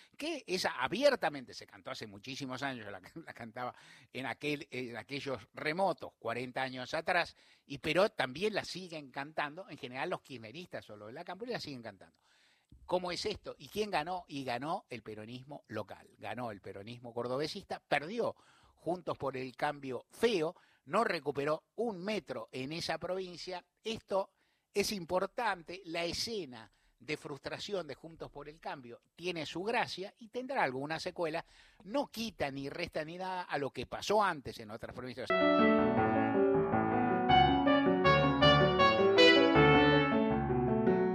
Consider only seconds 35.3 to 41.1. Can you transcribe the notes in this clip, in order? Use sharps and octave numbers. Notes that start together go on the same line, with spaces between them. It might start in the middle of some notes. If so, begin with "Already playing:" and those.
Already playing: F#3 E5
D4
A3
B1
A2
C#4
G3
A1
A2
B3
F#3
C#2 F#5
C#3
C#4 D5
F#3
D2 C#5
C#3
D2 D5
F#3
A2 C#5
G3
E4 B4
C#4
D2 A4
D3
C#4
A3
C#2
B2
A3
F#3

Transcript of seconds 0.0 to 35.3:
que esa abiertamente se cantó hace muchísimos años, la, cantaba en, aquel, en aquellos remotos, 40 años atrás, y pero también la siguen cantando, en general los kirchneristas o los de la Cámpora la siguen cantando. ¿Cómo es esto? ¿Y quién ganó? Y ganó el peronismo local, ganó el peronismo cordobesista, perdió Juntos por el Cambio feo, no recuperó un metro en esa provincia. Esto es importante, la escena de frustración de Juntos por el Cambio tiene su gracia y tendrá alguna secuela, no quita ni resta ni nada a lo que pasó antes en otras provincias, o